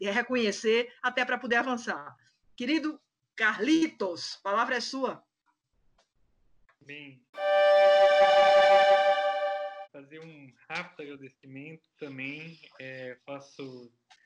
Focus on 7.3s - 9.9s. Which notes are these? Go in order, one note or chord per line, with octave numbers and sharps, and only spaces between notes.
D5 G5